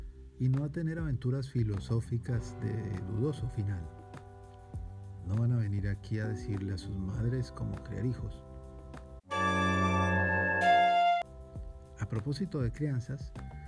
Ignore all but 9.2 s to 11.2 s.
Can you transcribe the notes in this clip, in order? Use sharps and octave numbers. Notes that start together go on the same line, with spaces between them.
C2 F#2 C#5 A5 D6
F5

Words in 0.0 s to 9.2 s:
y no a tener aventuras filosóficas de dudoso final. No van a venir aquí a decirle a sus madres cómo criar hijos.